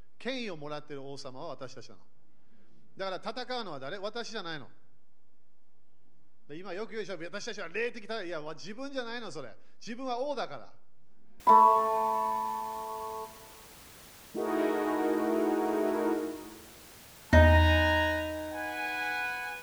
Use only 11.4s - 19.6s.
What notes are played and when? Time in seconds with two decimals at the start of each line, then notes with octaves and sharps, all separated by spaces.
11.47 A3 B5
14.34 A3 D#4 E4 F#4 G#4 A#4
17.33 E2 D#4 B4 G#5 A#5
18.52 B4 F#5 G#5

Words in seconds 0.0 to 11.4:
権威をもらっている王様は私たちなの。だから戦うのは誰？私じゃないの。今よく言うでしょ、私たちは霊的戦い。いや、自分じゃないの、それ。自分は王だから。